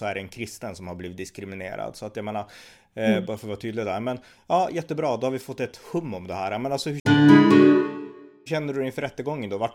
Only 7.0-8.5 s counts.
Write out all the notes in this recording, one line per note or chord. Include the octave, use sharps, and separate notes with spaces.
D3 D4
G#3 E4
D3 F#4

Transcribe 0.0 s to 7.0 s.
så är det en kristen som har blivit diskriminerad. Så att jag menar, eh, mm. bara för att vara tydlig där. Men ja, jättebra, då har vi fått ett hum om det här. Men alltså hur